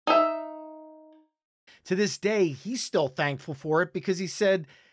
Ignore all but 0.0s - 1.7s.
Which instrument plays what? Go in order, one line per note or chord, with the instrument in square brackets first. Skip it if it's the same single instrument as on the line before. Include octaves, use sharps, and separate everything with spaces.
[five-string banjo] D#4 E5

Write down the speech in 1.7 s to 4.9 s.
to this day, he's still thankful for it because he said,